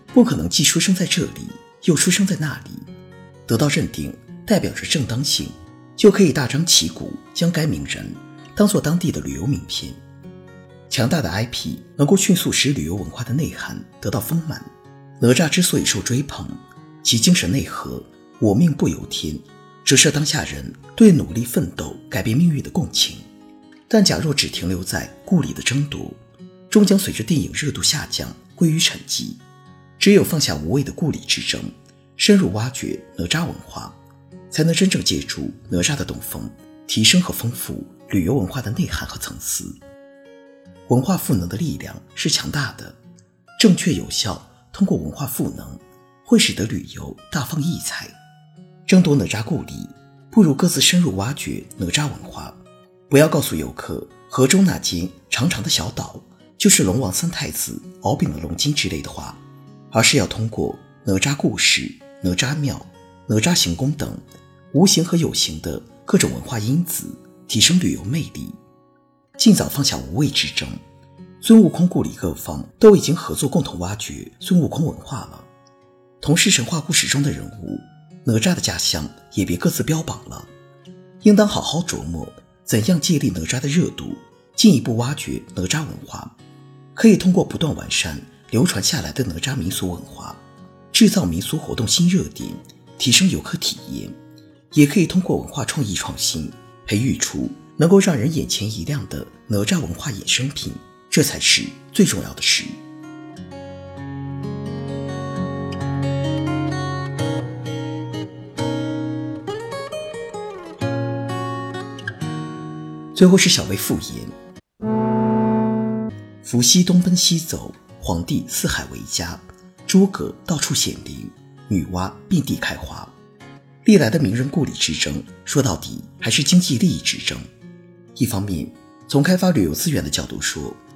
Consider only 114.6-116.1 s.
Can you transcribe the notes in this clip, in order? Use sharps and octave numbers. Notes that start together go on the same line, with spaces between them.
B2 A3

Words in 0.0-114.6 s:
不可能既出生在这里，又出生在那里。得到认定代表着正当性，就可以大张旗鼓将该名人当做当地的旅游名片。强大的 IP 能够迅速使旅游文化的内涵得到丰满。哪吒之所以受追捧，其精神内核“我命不由天”，折射当下人对努力奋斗改变命运的共情。但假若只停留在故里的争夺，终将随着电影热度下降归于沉寂。只有放下无谓的故里之争，深入挖掘哪吒文化，才能真正借助哪吒的东风，提升和丰富旅游文化的内涵和层次。文化赋能的力量是强大的，正确有效通过文化赋能，会使得旅游大放异彩。争夺哪吒故里，不如各自深入挖掘哪吒文化。不要告诉游客，河中那间长长的小岛就是龙王三太子敖丙的龙津之类的话，而是要通过哪吒故事、哪吒庙、哪吒行宫等无形和有形的各种文化因子，提升旅游魅力。尽早放下无谓之争。孙悟空故里各方都已经合作共同挖掘孙悟空文化了，同是神话故事中的人物，哪吒的家乡也别各自标榜了，应当好好琢磨。怎样借力哪吒的热度，进一步挖掘哪吒文化？可以通过不断完善流传下来的哪吒民俗文化，制造民俗活动新热点，提升游客体验；也可以通过文化创意创新，培育出能够让人眼前一亮的哪吒文化衍生品。这才是最重要的事。最后是小薇复言